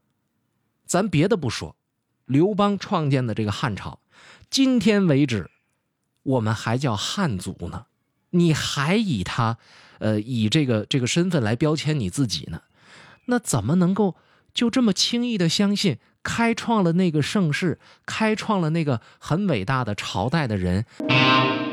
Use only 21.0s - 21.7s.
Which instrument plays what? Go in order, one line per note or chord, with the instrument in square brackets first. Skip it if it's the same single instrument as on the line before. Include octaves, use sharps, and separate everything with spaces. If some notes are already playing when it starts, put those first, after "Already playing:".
Already playing: [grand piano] A#3 C4 D4 D#4
[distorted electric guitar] C3